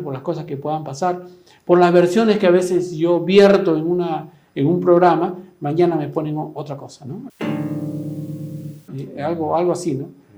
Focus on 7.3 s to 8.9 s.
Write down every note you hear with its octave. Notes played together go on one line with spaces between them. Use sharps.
A2 D3 D#3 F3 G#3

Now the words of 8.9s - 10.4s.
Eh, algo, algo así, ¿no?